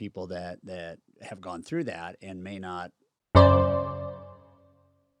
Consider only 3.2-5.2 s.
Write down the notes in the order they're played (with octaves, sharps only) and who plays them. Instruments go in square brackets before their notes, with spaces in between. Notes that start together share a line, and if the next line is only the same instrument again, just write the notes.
[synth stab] F#2 C#3 C5 D5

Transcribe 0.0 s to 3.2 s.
people that that have gone through that and may not,